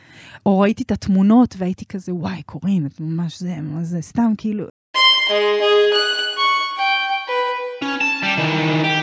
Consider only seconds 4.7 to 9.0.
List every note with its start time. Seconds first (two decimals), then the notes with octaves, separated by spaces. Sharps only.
4.95 C6
5.28 G#3
5.61 G#4
5.93 F#6
6.37 C#6
6.77 G5
7.28 B4
7.82 C#4
8.01 A5
8.23 G3
8.38 D#3 E3
8.84 G4